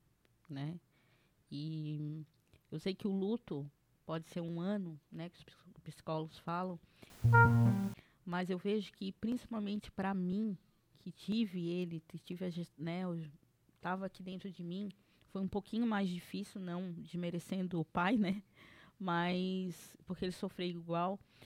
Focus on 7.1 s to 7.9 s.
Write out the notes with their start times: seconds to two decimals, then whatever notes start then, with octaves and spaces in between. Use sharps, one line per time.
7.24 A#2
7.34 A#4
7.45 A#2
7.65 G3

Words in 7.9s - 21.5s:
mas eu vejo que principalmente para mim, que tive ele, tive, né, estava aqui dentro de mim, foi um pouquinho mais difícil, não desmerecendo o pai, né, mas porque ele sofreu igual,